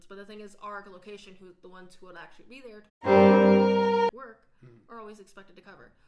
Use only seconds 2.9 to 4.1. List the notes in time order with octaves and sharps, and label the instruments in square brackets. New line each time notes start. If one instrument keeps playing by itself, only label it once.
[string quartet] G2 G3 C4 A#4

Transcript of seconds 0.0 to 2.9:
But the thing is, our location, who the ones who would actually be there to